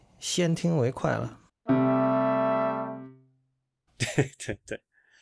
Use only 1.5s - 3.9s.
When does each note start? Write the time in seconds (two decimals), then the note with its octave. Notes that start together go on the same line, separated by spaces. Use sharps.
1.69 C3 G3 A3 E5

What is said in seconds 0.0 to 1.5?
先听为快了。